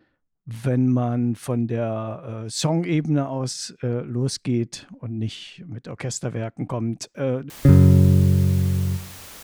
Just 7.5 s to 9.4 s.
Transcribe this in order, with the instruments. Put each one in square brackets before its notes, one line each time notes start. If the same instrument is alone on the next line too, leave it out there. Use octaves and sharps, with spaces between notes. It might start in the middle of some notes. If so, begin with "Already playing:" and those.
[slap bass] F#2 C#3